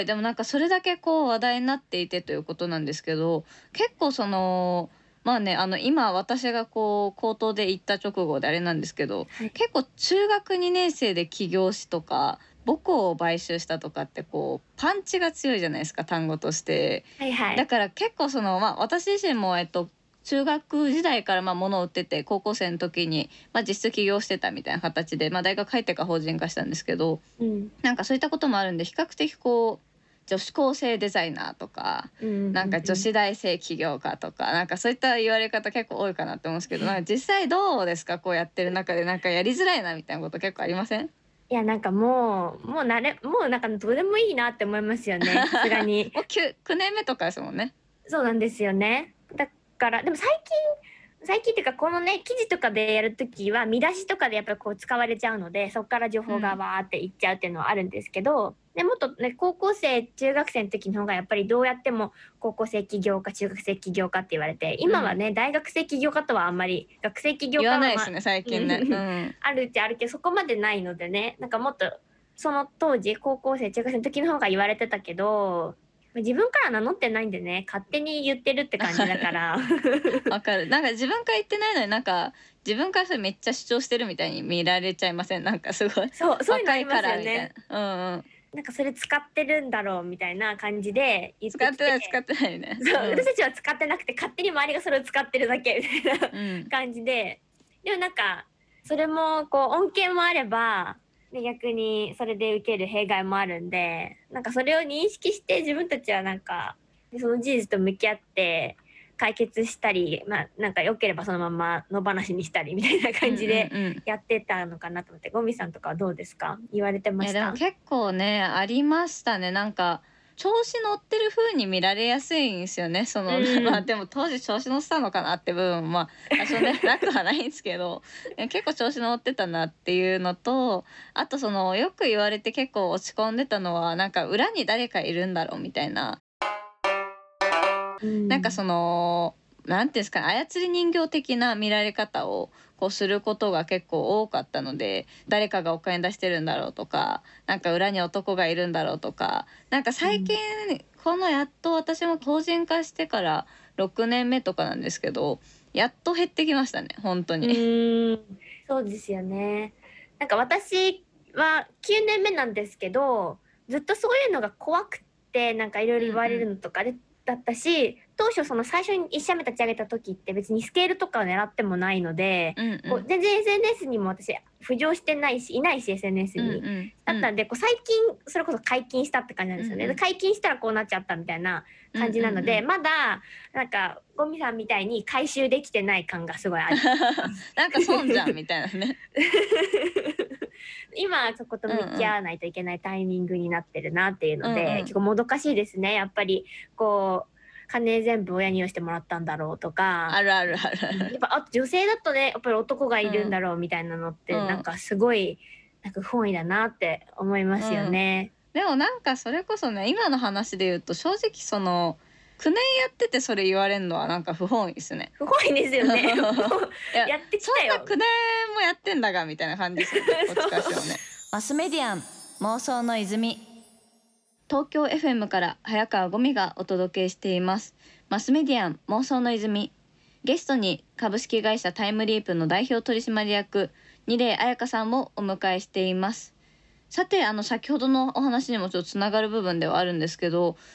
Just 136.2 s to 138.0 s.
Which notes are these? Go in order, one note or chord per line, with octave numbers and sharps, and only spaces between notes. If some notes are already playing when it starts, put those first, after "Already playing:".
G#3
G3
G3
E3
G3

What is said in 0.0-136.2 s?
でもなんかそれだけこう話題になっていてということなんですけど結構そのまあねあの今私がこう口頭で言った直後であれなんですけど、はい。結構中学2年生で起業しとか母校を買収したとかってこうパンチが強いじゃないですか単語として。はいはい。だから結構その、まあ、私自身も、えっと、中学時代からまあ物を売ってて高校生の時に、まあ、実質起業してたみたいな形で、まあ、大学入ってから法人化したんですけどうん。なんかそういったこともあるんで比較的こう女子高生デザイナーとかうん。なんか女子大生起業家とかなんかそういった言われ方結構多いかなと思うんですけどなんか実際どうですか？こうやってる中でなんかやりづらいなみたいなこと結構ありません？いや、なんかもう、もう慣れ、もうなんかどうでもいいなって思いますよね。さすがに。もう 9, 9年目とかですもんね。そうなんですよね。だから、でも最近、最近っていうか、このね、記事とかでやるときは、見出しとかでやっぱりこう使われちゃうので、そこから情報がわーっていっちゃうっていうのはあるんですけど、でもっとね、高校生、中学生の時の方がやっぱりどうやっても高校生起業家、中学生起業家って言われて、今はね、大学生起業家とはあんまり、学生起業言家は、まあわないですね最近ね。うん。うん。あるっちゃあるけど、そこまでないのでね、なんかもっと、その当時、高校生、中学生の時の方が言われてたけど、自分から名乗ってないんでね、勝手に言ってるって感じだから。わかる。なんか自分から言ってないのになんか自分からそれめっちゃ主張してるみたいに見られちゃいません？なんかすごい。そう、そういうのありますよね。な。うんうんなんかそれ使ってるんだろうみたいな感じで言って。使ってない使ってないねそう、私たちは使ってなくて、勝手に周りがそれを使ってるだけみたいな感じで。でもなんか、それも、こう、恩恵もあれば、で逆にそれで受ける弊害もあるんで、なんかそれを認識して自分たちはなんか、その事実と向き合って解決したり、まあなんか良ければそのまま野放しにしたりみたいな感じでうんうんうん。やってたのかなと思って、ゴミさんとかはどうですか？言われてました？結構ねありましたね。なんか調子乗ってる風に見られやすいんですよねその、うん。まあでも当時調子乗ってたのかなって部分もまあ多少ねなくはないんですけど。結構調子乗ってたなっていうのとあとそのよく言われて結構落ち込んでたのはなんか裏に誰かいるんだろうみたいな。